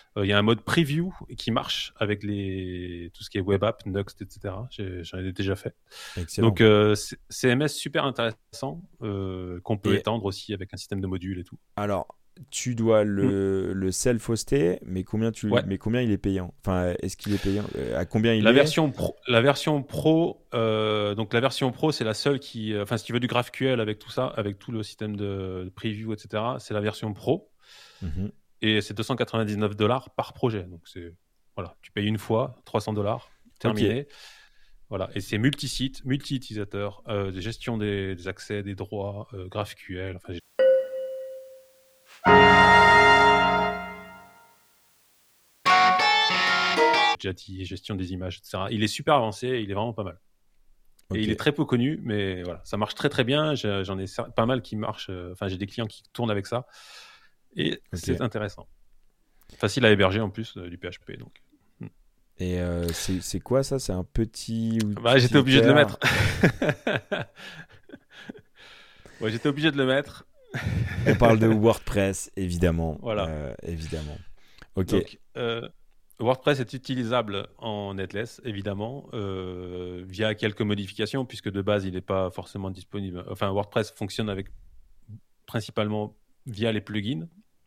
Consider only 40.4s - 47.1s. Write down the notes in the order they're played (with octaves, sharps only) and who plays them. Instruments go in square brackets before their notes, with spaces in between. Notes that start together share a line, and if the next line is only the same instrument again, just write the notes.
[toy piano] C5
[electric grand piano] C2 F#2 G#4 [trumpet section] G#3 E5 F5 [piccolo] A#5
[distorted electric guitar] F#3 A#3 [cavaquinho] C#5 F#5
[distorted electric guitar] A4 [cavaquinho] D5 G#5
[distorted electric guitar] F#3 F4
[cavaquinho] F5
E4 A#4 D#5
[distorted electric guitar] G4 [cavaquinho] G#5 C#6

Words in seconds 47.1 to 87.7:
déjà dit, gestion des images, etc. Il est super avancé et il est vraiment pas mal. Et il est très peu connu, mais voilà, ça marche très très bien. J'en ai pas mal qui marchent, euh, enfin j'ai des clients qui tournent avec ça. Et c'est intéressant. Facile à héberger en plus euh, du PHP. Donc. Hmm. Et c'est quoi ça? C'est un petit. Bah, j'étais obligé de le mettre. ouais, j'étais obligé de le mettre. On parle de WordPress, évidemment. Voilà. Euh, évidemment. Ok. Euh, WordPress est utilisable en Netless, évidemment, euh, via quelques modifications, puisque de base, il n'est pas forcément disponible. Enfin, WordPress fonctionne avec principalement via les plugins.